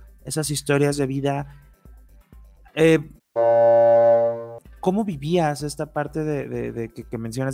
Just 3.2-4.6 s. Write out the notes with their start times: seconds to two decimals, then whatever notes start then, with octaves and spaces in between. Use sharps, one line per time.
3.36 A#2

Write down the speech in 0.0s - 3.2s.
esas historias de vida, eh,